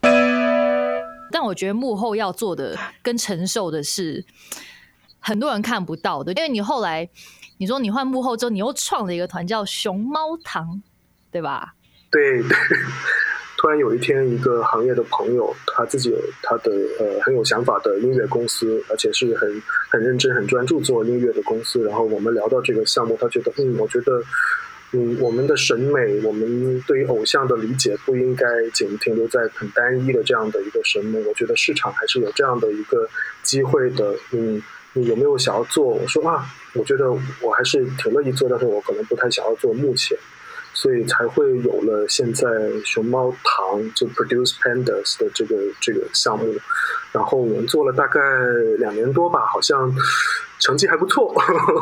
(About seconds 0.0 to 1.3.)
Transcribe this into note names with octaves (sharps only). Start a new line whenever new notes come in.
B3 D5 E5 E6 G#6 D#7